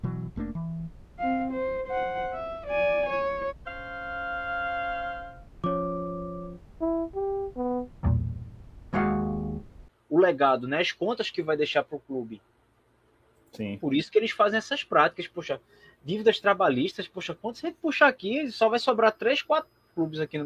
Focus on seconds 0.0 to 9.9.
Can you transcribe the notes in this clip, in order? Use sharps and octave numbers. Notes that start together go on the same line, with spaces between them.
B2 E3 F#3
F1 A3 A#3 D4
E3
C4 F5
C5
C5 F#5
E5
D5 G#5
C#5
C#4 C5 F5
F3 C#4 C#5 D6
E4
G4
B3
B1 E2 G2 A#2
D#2 G#3 F#4 F5 F#5